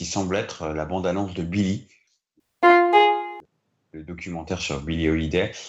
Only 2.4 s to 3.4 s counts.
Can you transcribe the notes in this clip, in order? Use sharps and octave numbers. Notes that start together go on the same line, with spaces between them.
F4
G#4